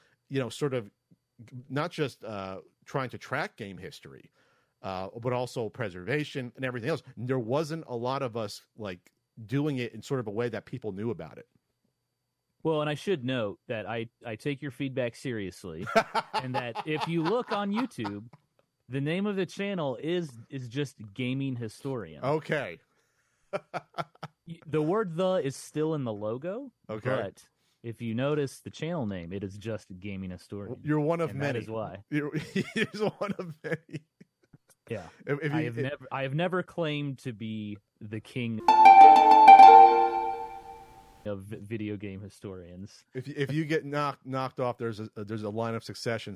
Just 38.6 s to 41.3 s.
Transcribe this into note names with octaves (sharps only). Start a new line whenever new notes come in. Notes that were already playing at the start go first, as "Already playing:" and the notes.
Already playing: F4
A5
G5
D#4 A4 A5
A5
A5
G5
G5
F4 A#4 A5